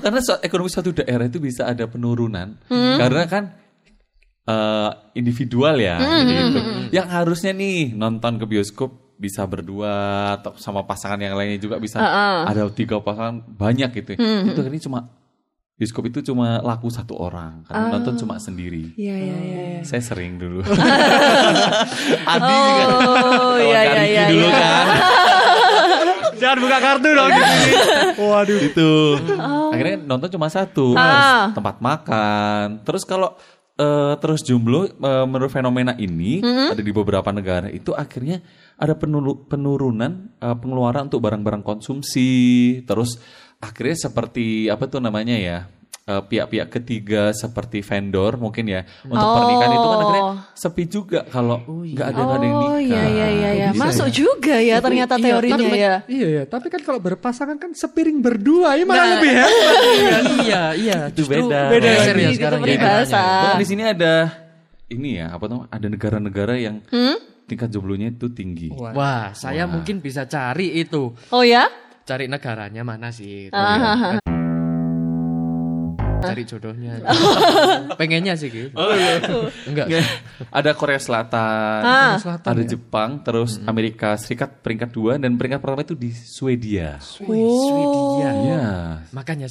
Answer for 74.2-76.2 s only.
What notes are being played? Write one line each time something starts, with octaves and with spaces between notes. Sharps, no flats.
E2
G#1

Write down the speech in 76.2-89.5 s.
cari jodohnya. Pengennya sih gitu. Enggak. Ada Korea Selatan, Ah. ada Jepang, terus Amerika Serikat peringkat dua dan peringkat pertama itu di Swedia. Swedia. Iya. Makanya